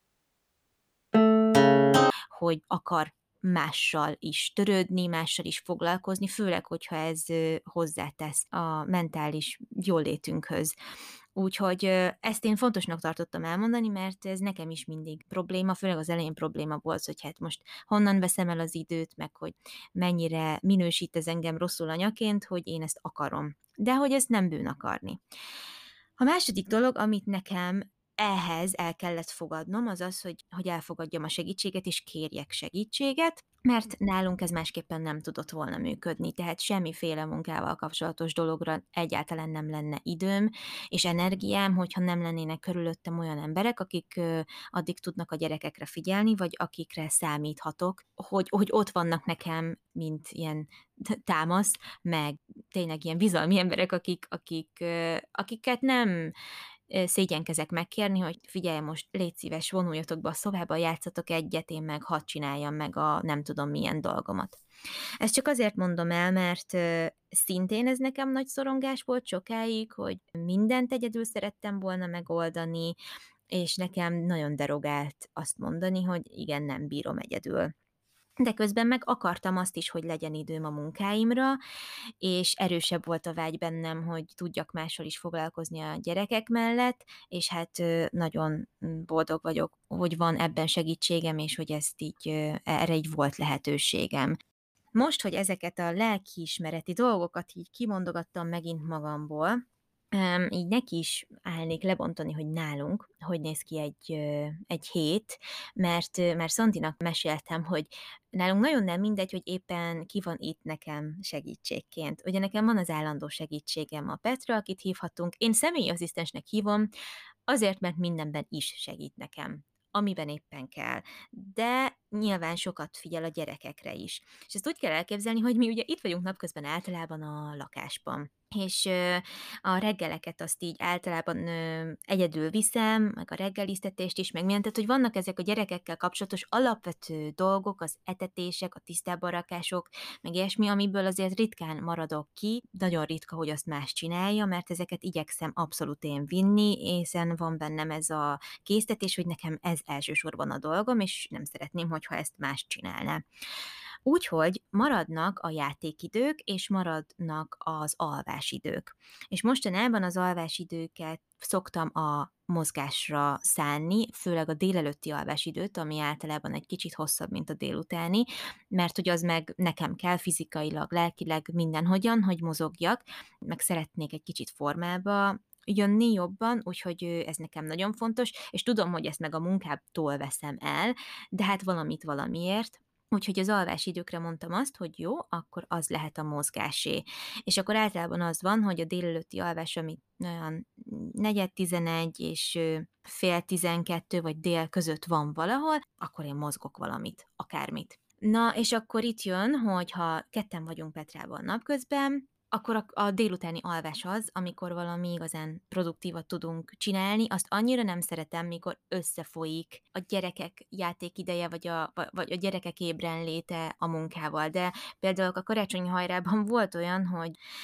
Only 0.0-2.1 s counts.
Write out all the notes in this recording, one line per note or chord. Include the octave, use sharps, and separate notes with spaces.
A3
C#3
C4 D#4